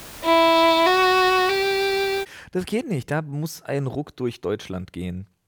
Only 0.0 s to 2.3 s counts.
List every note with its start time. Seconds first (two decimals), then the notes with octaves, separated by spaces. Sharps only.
0.24 E4
0.87 F#4
1.50 G4